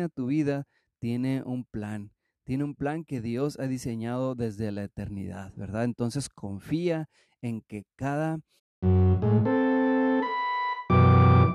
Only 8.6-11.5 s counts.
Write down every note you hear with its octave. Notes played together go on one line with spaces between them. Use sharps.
F#2
A2 G#3
C4 A4
B5
F#2 B2 E3 G4 D6